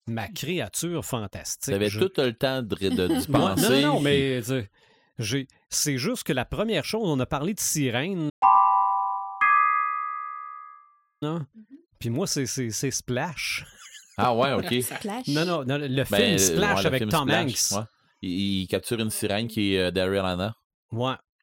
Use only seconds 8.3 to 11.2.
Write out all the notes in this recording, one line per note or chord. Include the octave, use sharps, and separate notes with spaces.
G5 A5 B5 C6 D6
D6 D#6 G#6 B6 C7 D#7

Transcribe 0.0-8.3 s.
ma créature fantastique. T'avais je- tout le temps de, de, d'y Moi- penser. non, non, mais tu c'est juste que la première chose, on a parlé de sirène,